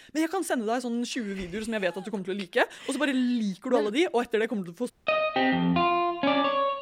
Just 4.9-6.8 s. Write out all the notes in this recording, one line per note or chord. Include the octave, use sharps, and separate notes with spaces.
D#5
C4 G4
F2
F4
C#4 D5
C#5